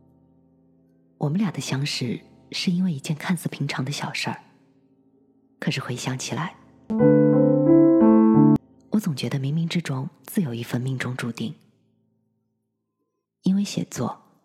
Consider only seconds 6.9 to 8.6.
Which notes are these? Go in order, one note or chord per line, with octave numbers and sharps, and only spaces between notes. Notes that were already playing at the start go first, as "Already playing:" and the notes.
Already playing: A3
D3 B4
C4
E4
A3
D3